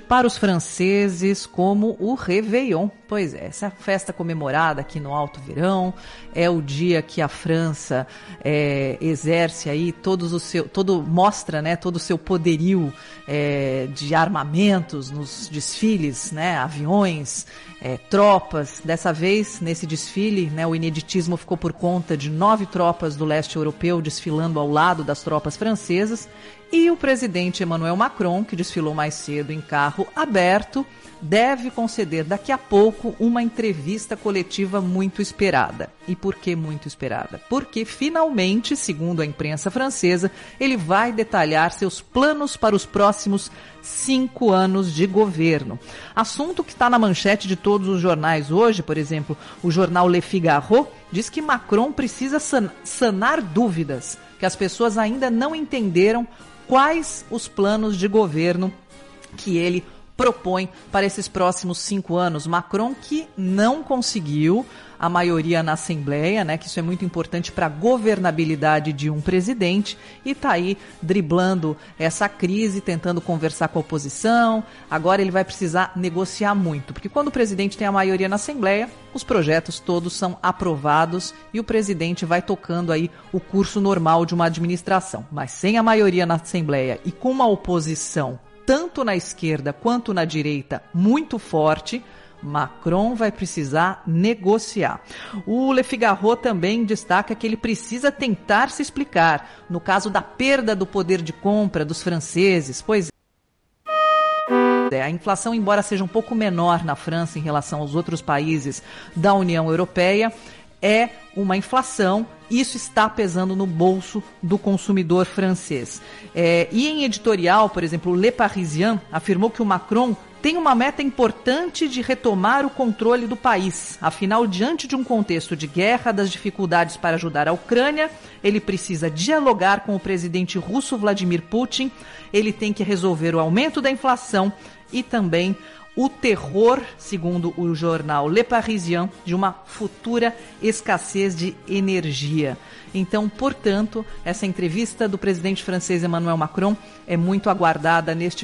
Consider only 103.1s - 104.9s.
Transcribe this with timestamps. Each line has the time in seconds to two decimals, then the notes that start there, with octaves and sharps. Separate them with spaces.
103.88 D#5
104.48 B3 G4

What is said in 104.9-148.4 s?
é, a inflação, embora seja um pouco menor na França em relação aos outros países da União Europeia, é uma inflação. Isso está pesando no bolso do consumidor francês. É, e em editorial, por exemplo, Le Parisien afirmou que o Macron tem uma meta importante de retomar o controle do país. Afinal, diante de um contexto de guerra, das dificuldades para ajudar a Ucrânia, ele precisa dialogar com o presidente russo Vladimir Putin, ele tem que resolver o aumento da inflação e também o terror, segundo o jornal Le Parisien, de uma futura escassez de energia. Então, portanto, essa entrevista do presidente francês Emmanuel Macron é muito aguardada neste